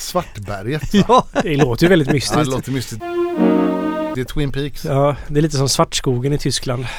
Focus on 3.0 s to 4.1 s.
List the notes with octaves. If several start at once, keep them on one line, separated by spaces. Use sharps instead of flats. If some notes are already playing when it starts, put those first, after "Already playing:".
Already playing: F4
F#3 A#3 C#4 D#4